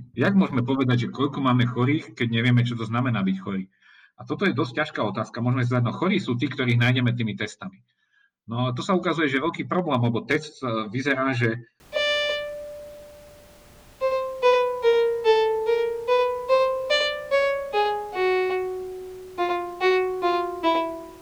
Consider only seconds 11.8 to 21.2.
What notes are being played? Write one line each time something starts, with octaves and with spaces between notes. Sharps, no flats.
D5
C5
B4
A#4
A4
A#4
B4
C5
D5
C#5
G#4
F#4
F4
F#4
F4
E4